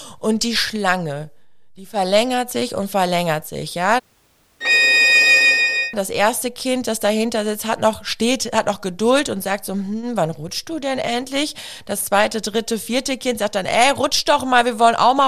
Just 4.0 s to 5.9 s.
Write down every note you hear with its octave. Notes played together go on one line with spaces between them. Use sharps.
A#6 D#7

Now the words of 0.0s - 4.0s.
Und die Schlange, die verlängert sich und verlängert sich, ja.